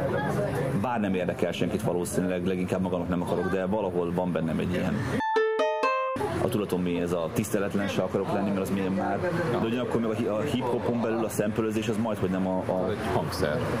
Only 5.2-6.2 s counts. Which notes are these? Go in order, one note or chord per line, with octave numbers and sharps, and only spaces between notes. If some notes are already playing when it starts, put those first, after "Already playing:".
Already playing: A5
A4
D#5
C5